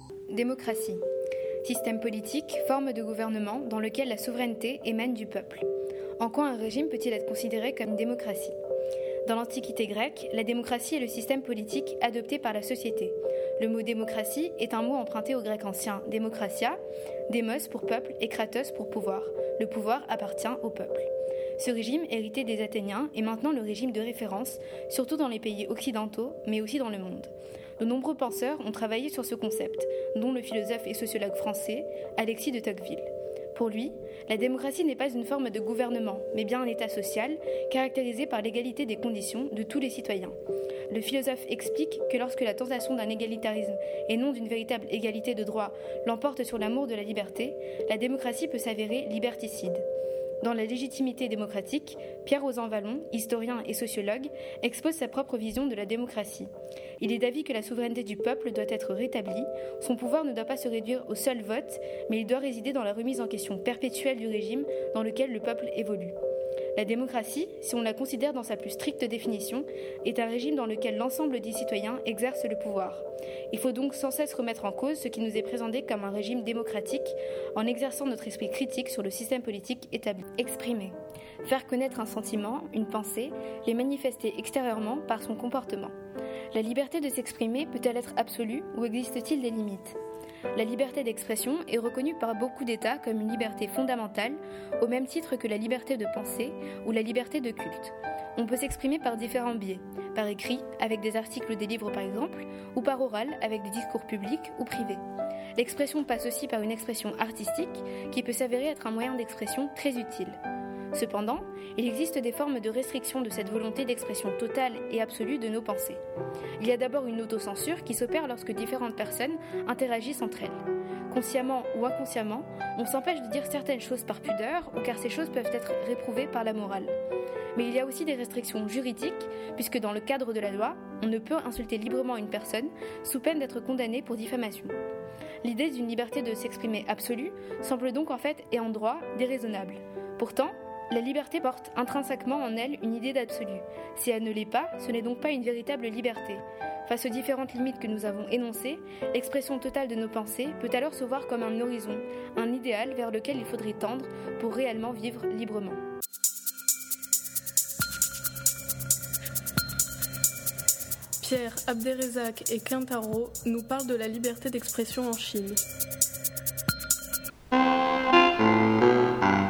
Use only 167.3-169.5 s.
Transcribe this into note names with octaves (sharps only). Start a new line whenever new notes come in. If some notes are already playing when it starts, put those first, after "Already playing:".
C4
F4
A2
B2
G2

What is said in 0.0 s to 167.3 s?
Démocratie. Système politique, forme de gouvernement dans lequel la souveraineté émane du peuple. En quoi un régime peut-il être considéré comme une démocratie? Dans l'Antiquité grecque, la démocratie est le système politique adopté par la société. Le mot démocratie est un mot emprunté au grec ancien démocratia, démos pour peuple et kratos pour pouvoir. Le pouvoir appartient au peuple. Ce régime, hérité des Athéniens, est maintenant le régime de référence, surtout dans les pays occidentaux, mais aussi dans le monde. De nombreux penseurs ont travaillé sur ce concept, dont le philosophe et sociologue français Alexis de Tocqueville. Pour lui, la démocratie n'est pas une forme de gouvernement, mais bien un État social caractérisé par l'égalité des conditions de tous les citoyens. Le philosophe explique que lorsque la tentation d'un égalitarisme et non d'une véritable égalité de droit l'emporte sur l'amour de la liberté, la démocratie peut s'avérer liberticide. Dans La légitimité démocratique, Pierre Rosan Vallon, historien et sociologue, expose sa propre vision de la démocratie. Il est d'avis que la souveraineté du peuple doit être rétablie, son pouvoir ne doit pas se réduire au seul vote, mais il doit résider dans la remise en question perpétuelle du régime dans lequel le peuple évolue. La démocratie, si on la considère dans sa plus stricte définition, est un régime dans lequel l'ensemble des citoyens exercent le pouvoir. Il faut donc sans cesse remettre en cause ce qui nous est présenté comme un régime démocratique en exerçant notre esprit critique sur le système politique établi. Exprimer. Faire connaître un sentiment, une pensée, les manifester extérieurement par son comportement. La liberté de s'exprimer peut-elle être absolue ou existe-t-il des limites? La liberté d'expression est reconnue par beaucoup d'États comme une liberté fondamentale, au même titre que la liberté de penser ou la liberté de culte. On peut s'exprimer par différents biais, par écrit, avec des articles des livres par exemple, ou par oral, avec des discours publics ou privés. L'expression passe aussi par une expression artistique qui peut s'avérer être un moyen d'expression très utile. Cependant, il existe des formes de restriction de cette volonté d'expression totale et absolue de nos pensées. Il y a d'abord une autocensure qui s'opère lorsque différentes personnes interagissent entre elles. Consciemment ou inconsciemment, on s'empêche de dire certaines choses par pudeur ou car ces choses peuvent être réprouvées par la morale. Mais il y a aussi des restrictions juridiques, puisque dans le cadre de la loi, on ne peut insulter librement une personne sous peine d'être condamné pour diffamation. L'idée d'une liberté de s'exprimer absolue semble donc en fait et en droit déraisonnable. Pourtant, la liberté porte intrinsèquement en elle une idée d'absolu. Si elle ne l'est pas, ce n'est donc pas une véritable liberté. Face aux différentes limites que nous avons énoncées, l'expression totale de nos pensées peut alors se voir comme un horizon, un idéal vers lequel il faudrait tendre pour réellement vivre librement. Pierre Abderrezak et Quintaro nous parlent de la liberté d'expression en Chine.